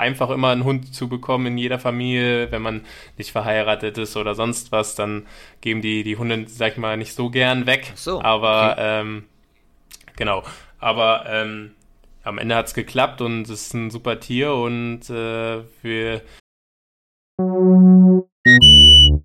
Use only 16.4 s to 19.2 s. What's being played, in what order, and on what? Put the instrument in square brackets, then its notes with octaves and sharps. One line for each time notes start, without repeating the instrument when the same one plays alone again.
[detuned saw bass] F#3
[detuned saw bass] B2 [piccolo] A#6
[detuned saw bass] D2 [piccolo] F#7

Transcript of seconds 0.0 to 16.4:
einfach, immer einen Hund zu bekommen in jeder Familie. Wenn man nicht verheiratet ist oder sonst was, dann geben die, die Hunde, sag ich mal, nicht so gern weg. Ach so. Aber okay. ähm, genau. Aber ähm, am Ende hat es geklappt und es ist ein super Tier und äh, wir